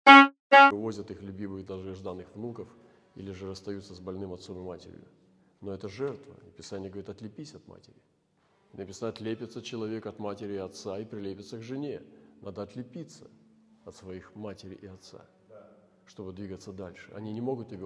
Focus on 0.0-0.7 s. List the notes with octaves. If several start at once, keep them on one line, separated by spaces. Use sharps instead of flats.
C#4
C#4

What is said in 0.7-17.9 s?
увозят их любимых, даже жданных внуков, или же расстаются с больным отцом и матерью. Но это жертва. И Писание говорит, отлепись от матери– Написано, отлепится человек от матери и отца и прилепится к жене. Надо отлепиться от своих матери и отца, чтобы двигаться дальше. Они не могут тебя